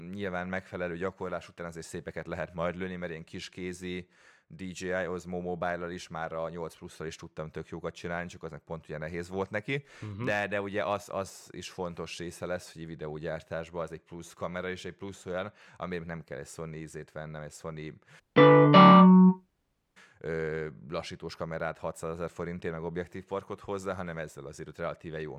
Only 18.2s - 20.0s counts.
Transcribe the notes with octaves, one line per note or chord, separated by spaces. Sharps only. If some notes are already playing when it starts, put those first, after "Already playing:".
D3 B4
F#3 D5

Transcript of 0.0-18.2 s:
nyilván megfelelő gyakorlás után azért szépeket lehet majd lőni, mert ilyen kiskézi DJI Osmo Mobile-al is már a 8 plus is tudtam tök jókat csinálni, csak aznak pont ugye nehéz volt neki, uh-huh. de, de ugye az, az is fontos része lesz, hogy videógyártásban az egy plusz kamera és egy plusz olyan, amiért nem kell egy Sony ízét vennem, egy Sony